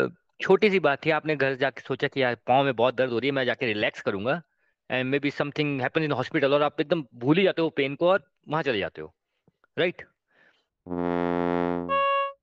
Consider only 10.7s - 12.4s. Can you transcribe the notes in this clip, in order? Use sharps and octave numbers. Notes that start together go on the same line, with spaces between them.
F2
C#5